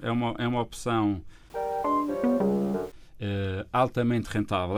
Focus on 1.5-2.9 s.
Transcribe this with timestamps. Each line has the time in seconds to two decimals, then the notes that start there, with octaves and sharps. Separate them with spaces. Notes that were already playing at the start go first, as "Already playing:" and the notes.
1.54 G3 A#4 G5
1.84 B2 G#3 D4 C6
2.09 F3 G3 C#5
2.23 B3
2.40 C#2 G3
2.74 F#2 D3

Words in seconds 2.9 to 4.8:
Uh, altamente rentável.